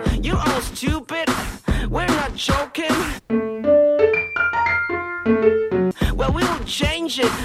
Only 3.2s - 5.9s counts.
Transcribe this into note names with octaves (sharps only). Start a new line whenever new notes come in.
A3
D4
A4
D7
F6
A#5
C7
F4
A3
A4
F#3